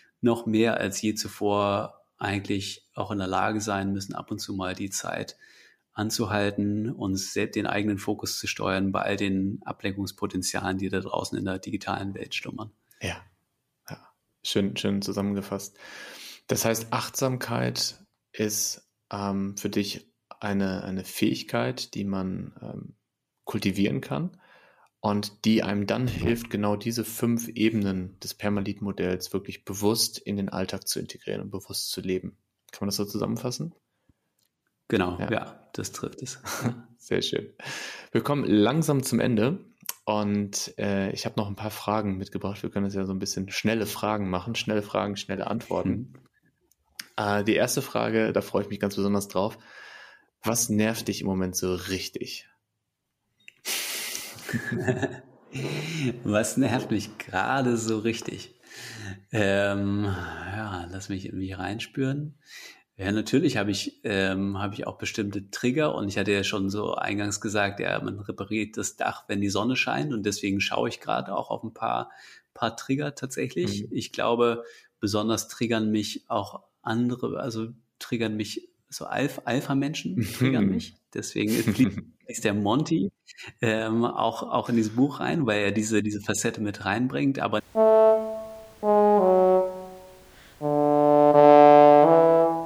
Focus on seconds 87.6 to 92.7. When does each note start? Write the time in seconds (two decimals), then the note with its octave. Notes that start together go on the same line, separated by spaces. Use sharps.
87.76 A3
88.84 G#3
89.19 F#3
90.62 D3
91.34 D3
92.06 E3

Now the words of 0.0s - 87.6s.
noch mehr als je zuvor eigentlich auch in der Lage sein müssen, ab und zu mal die Zeit anzuhalten, uns selbst den eigenen Fokus zu steuern bei all den Ablenkungspotenzialen, die da draußen in der digitalen Welt schlummern. Ja, Schön, schön zusammengefasst. Das heißt, Achtsamkeit ist ähm, für dich eine, eine Fähigkeit, die man ähm, kultivieren kann und die einem dann hilft, genau diese fünf Ebenen des Permalit-Modells wirklich bewusst in den Alltag zu integrieren und bewusst zu leben. Kann man das so zusammenfassen? Genau, ja, ja das trifft es. Sehr schön. Wir kommen langsam zum Ende. Und äh, ich habe noch ein paar Fragen mitgebracht. Wir können jetzt ja so ein bisschen schnelle Fragen machen. Schnelle Fragen, schnelle Antworten. Mhm. Äh, die erste Frage, da freue ich mich ganz besonders drauf. Was nervt dich im Moment so richtig? Was nervt mich gerade so richtig? Ähm, ja, lass mich irgendwie reinspüren. Ja, natürlich habe ich, ähm, habe ich auch bestimmte Trigger und ich hatte ja schon so eingangs gesagt, ja, man repariert das Dach, wenn die Sonne scheint und deswegen schaue ich gerade auch auf ein paar, paar Trigger tatsächlich. Mhm. Ich glaube, besonders triggern mich auch andere, also triggern mich so Alpha-Menschen triggern mhm. mich. Deswegen ist der Monty ähm, auch, auch in dieses Buch rein, weil er diese, diese Facette mit reinbringt, aber